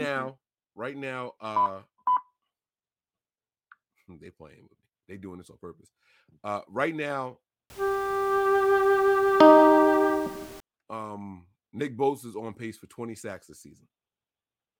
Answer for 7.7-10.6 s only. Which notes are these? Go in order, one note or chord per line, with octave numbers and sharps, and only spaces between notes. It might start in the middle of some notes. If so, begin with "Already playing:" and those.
G4
D#4